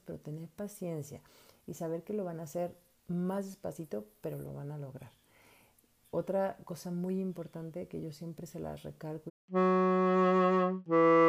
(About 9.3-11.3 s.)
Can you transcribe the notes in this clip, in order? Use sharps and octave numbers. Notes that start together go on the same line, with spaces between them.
F#3
E3